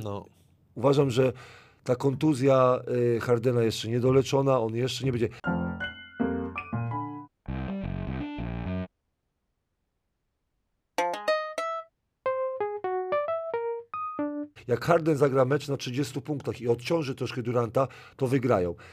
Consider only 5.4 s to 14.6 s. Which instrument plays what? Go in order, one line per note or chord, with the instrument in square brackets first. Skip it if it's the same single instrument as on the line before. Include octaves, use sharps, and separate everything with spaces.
[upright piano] F1 F3 C4 F6
F#6 C7 F#7
F2 G3 A#3
D6 D#7
A#2
D3 G#5 B5
[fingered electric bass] C2
G3
F#1
C2
D4
A#1
F#2
[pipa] F3
G#3
D#5
E5
[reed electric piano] C5
G#4
F#4
D5
E5
A#4
D#6
D4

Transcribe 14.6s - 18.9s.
Jak Harden zagra mecz na 30 punktach i odciąży troszkę Duranta, to wygrają.